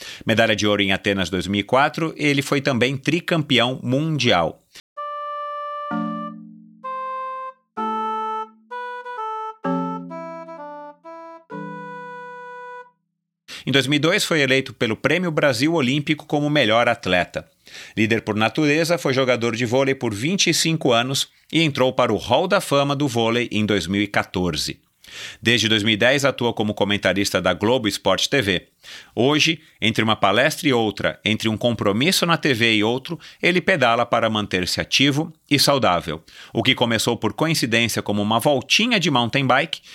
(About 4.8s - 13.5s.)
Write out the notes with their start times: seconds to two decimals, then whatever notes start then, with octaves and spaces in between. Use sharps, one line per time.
4.97 D5
5.91 F3 A3 D4
6.84 C5
7.77 A3 E4 G4 A4
8.71 B4
9.05 B4
9.17 A4
9.64 F3 C4 G4 A4
10.10 E4
10.47 E4
10.58 D4
11.04 E4
11.50 E3 G3 D4 A4 B4